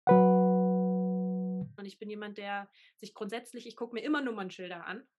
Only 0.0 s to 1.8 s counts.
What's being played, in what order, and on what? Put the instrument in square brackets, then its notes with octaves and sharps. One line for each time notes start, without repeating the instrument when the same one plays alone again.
[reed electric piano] F#3 B4 F#5